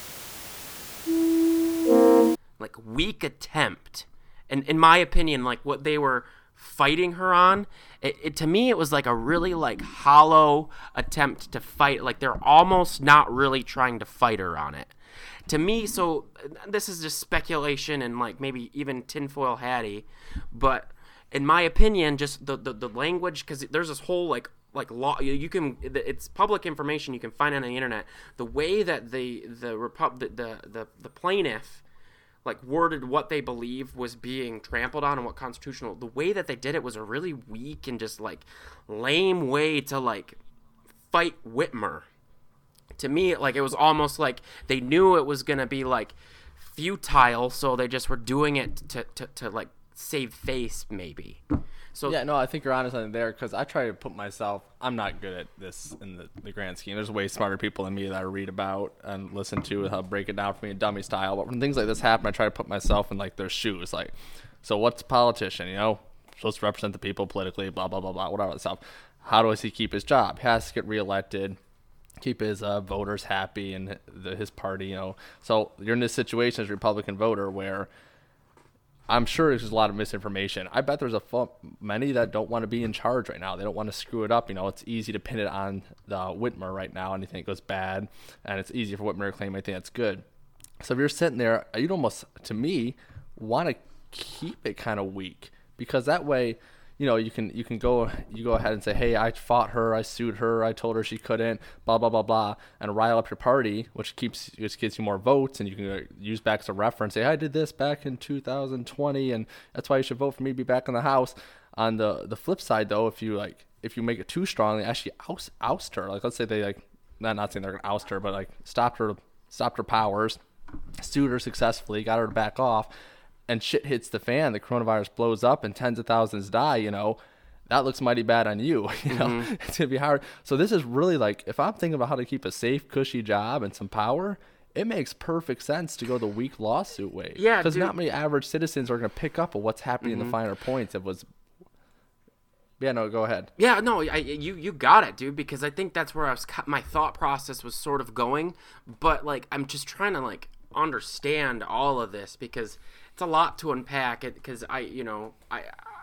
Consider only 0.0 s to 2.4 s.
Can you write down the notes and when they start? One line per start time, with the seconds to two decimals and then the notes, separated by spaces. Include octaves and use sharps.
1.06 E4
1.88 A#3 C4